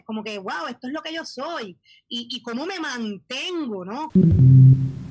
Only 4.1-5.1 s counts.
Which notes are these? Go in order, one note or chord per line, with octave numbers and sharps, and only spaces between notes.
F#3
E3
F#2
C3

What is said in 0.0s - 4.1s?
Como que, wow, esto es lo que yo soy. Y, y cómo me mantengo, ¿no?